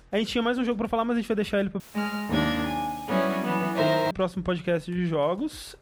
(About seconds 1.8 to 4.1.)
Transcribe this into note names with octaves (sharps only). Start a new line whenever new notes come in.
G#3 F6
D#2 C3 D4 G#6
G#5
F#3 G3 B3 C#4 E4
E3 B3
D#3 A#4 C5 E5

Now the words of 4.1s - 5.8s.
próximo podcast de jogos.